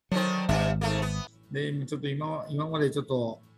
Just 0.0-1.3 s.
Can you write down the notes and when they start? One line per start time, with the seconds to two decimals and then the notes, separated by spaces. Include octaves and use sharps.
0.12 D3 D#3 F#3 C4
0.49 G#1 G2 D4 E5
0.81 G#2 A3 A#3
1.02 B3